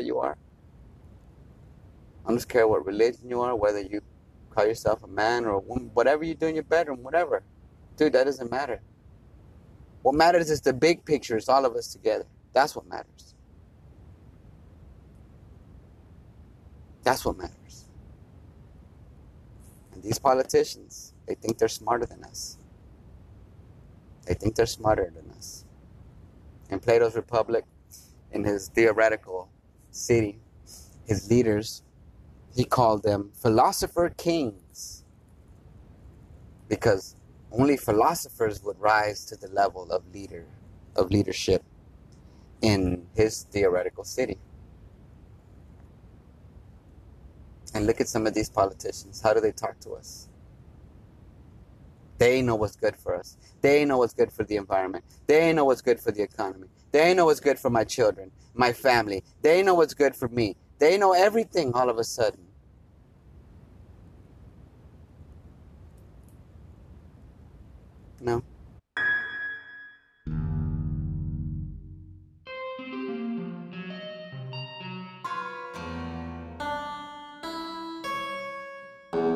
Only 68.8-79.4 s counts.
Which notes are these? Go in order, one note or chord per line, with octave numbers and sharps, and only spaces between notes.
G#6
F#1 D#2
C5
C4
G4
A#3
F3
F#3
D#5
C3
A#5
F#3
F4 B4 C#5 C6
E2 F3 A3 A#3
D4
E4
C#5
E2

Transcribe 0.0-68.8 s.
you are. I don't care what religion you are, whether you call yourself a man or a woman, whatever you do in your bedroom, whatever. Dude, that doesn't matter. What matters is the big picture, it's all of us together. That's what matters. That's what matters. And these politicians, they think they're smarter than us. They think they're smarter than us. In Plato's Republic, in his theoretical city, his leaders, he called them philosopher kings. Because only philosophers would rise to the level of leader, of leadership in his theoretical city. And look at some of these politicians. How do they talk to us? They know what's good for us. They know what's good for the environment. They know what's good for the economy. They know what's good for my children, my family. They know what's good for me. They know everything all of a sudden. No.